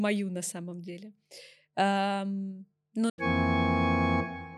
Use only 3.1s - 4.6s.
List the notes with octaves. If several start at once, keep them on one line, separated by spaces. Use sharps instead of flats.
F2 E3 A#3 C4 G#5 C#6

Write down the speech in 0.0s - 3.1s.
мою на самом деле. Ну,